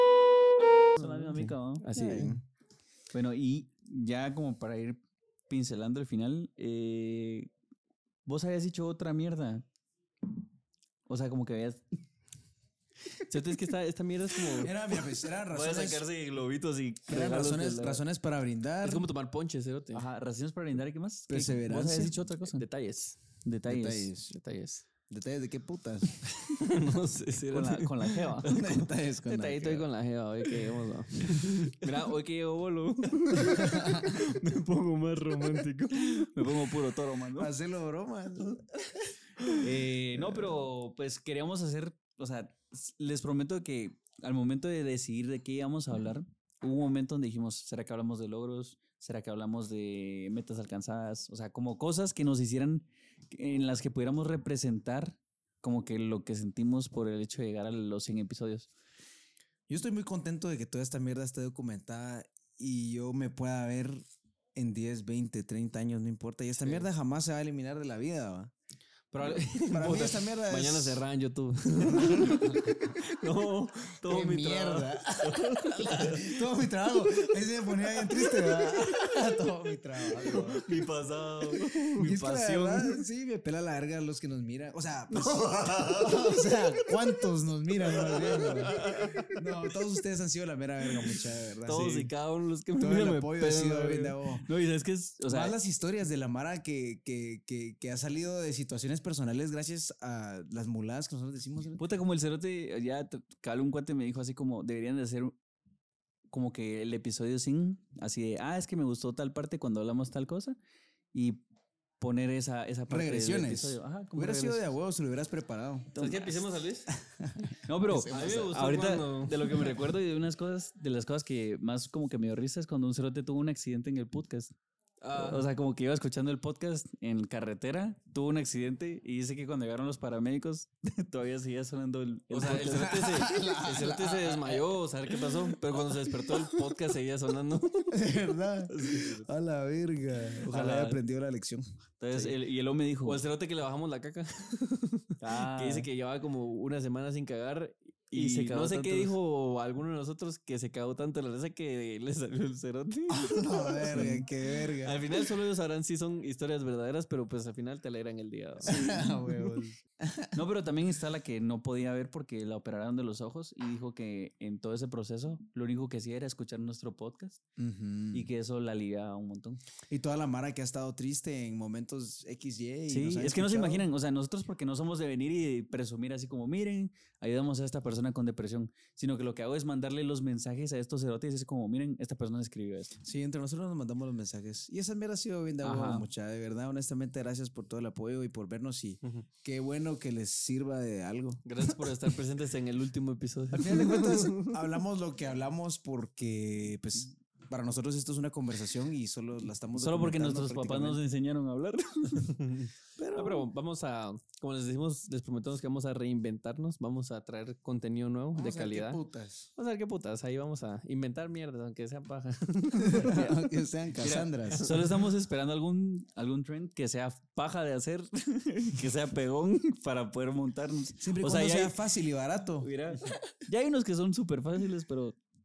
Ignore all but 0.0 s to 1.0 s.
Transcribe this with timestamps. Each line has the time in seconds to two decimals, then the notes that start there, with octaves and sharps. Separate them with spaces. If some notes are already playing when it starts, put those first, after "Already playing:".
Already playing: B4
0.59 A#4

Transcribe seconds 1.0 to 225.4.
Son la ¿no? misma mica, ¿no? Así. Bueno, y ya como para ir pincelando el final, eh, vos habías dicho otra mierda. O sea, como que habías... ¿Cierto? Es que esta, esta mierda es como. Era, mira, pues, eran Voy a razones. sacarse globitos y... Eran razones, la- razones para brindar. Es como tomar ponche, cerote. Ajá, razones para brindar y qué más. ¿Qué- Perseverancia. Vos habías dicho otra cosa. Detalles. Detalles. Detalles. Detalles. Detalles de qué putas. no sé, Con cerote. la, con la jeva. Detalles con la Detallito ahí con la jeva, hoy que lleguemos. Mira, hoy que llego bolo. Me pongo más romántico. Me pongo puro toro, man. ¿no? Hacerlo bromas. Eh, no, pero pues queríamos hacer, o sea, les prometo que al momento de decidir de qué íbamos a hablar, hubo un momento donde dijimos, ¿será que hablamos de logros? ¿Será que hablamos de metas alcanzadas? O sea, como cosas que nos hicieran, en las que pudiéramos representar como que lo que sentimos por el hecho de llegar a los 100 episodios. Yo estoy muy contento de que toda esta mierda esté documentada y yo me pueda ver en 10, 20, 30 años, no importa. Y esta mierda jamás se va a eliminar de la vida, ¿va? Pero, Para mí esta mierda es... Mañana cerraban YouTube. no, todo ¡Qué mi trabajo. mierda! Todo mi trabajo. Ahí se me ponía bien triste, ¿verdad? Todo mi trabajo. Mi pasado. Mi es pasión. verdad, sí, me pela la verga los que nos miran. O sea, pues, o sea, ¿cuántos nos miran? no? Todos ustedes han sido la mera verga, mucha, de verdad. Todos Sí. y cada uno de los que me Todo el miran me apoyo ha sido bien de. No, y sabes que es, o sea, Más las historias de la Mara que, que, que, que ha salido de situaciones personales gracias a las muladas que nosotros decimos. puta, como el cerote, ya cabal un cuate me dijo así como, deberían de hacer como que el episodio sin, así de, ah, es que me gustó tal parte cuando hablamos tal cosa, y poner esa, esa parte del Regresiones. episodio. Ajá, como Hubiera sido de a huevo si lo hubieras preparado. ¿Sabes qué? Pisemos a Luis. No, pero A mí me gustó ahorita cuando- de lo que me recuerdo y de unas cosas, de las cosas que más como que me dio risa es cuando un cerote tuvo un accidente en el podcast. Ah. O sea, como que iba escuchando el podcast en carretera, tuvo un accidente y dice que cuando llegaron los paramédicos todavía seguía sonando el, el O sea, el podcast. cerote, se, el cerote se desmayó, saber qué pasó. Pero cuando se despertó, el podcast seguía sonando. De verdad. A la verga. Ojalá haya aprendido la lección. Entonces, el- y el hombre dijo, O el cerote que le bajamos la caca. ah, Que dice que llevaba como una semana sin cagar. Y, Y se cagó no sé qué tanto. dijo alguno de nosotros que se cagó tanto la risa que le salió el cerote. A verga, qué verga. Al final solo ellos sabrán si son historias verdaderas, pero pues al final te alegran el día. Ah. No, pero también está la que no podía ver porque la operaron de los ojos y dijo que en todo ese proceso lo único que hacía era escuchar nuestro podcast Ujú. y que eso la aliviaba un montón. Y toda la Mara que ha estado triste en momentos XY. y Sí, es que no se escuchado. imaginan, o sea, nosotros porque no somos de venir y presumir así como, miren, ayudamos a esta persona con depresión, sino que lo que hago es mandarle los mensajes a estos cerotes y es como, miren, esta persona escribió esto. Sí, entre nosotros nos mandamos los mensajes. Y esa mierda ha sido bien de huevo, mucha. De verdad, honestamente, gracias por todo el apoyo y por vernos. Y qué bueno que les sirva de algo. Gracias por estar presentes en el último episodio. Al final de cuentas, hablamos lo que hablamos porque, pues, para nosotros esto es una conversación y solo la estamos Solo porque nuestros papás nos enseñaron a hablar. Pero, pero vamos a, como les decimos, les prometemos que vamos a reinventarnos, vamos a traer contenido nuevo de calidad. putas. Vamos a ver qué putas, ahí vamos a inventar mierdas, aunque sea paja. que sean Cassandras. Solo estamos esperando algún, algún trend que sea paja de hacer, que sea pegón para poder montarnos. Siempre o sea, cuando ya sea hay- fácil y barato. Mira, ya hay unos que son súper fáciles, pero